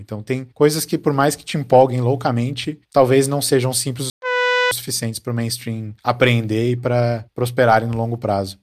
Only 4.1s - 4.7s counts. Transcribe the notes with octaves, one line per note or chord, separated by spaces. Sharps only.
B4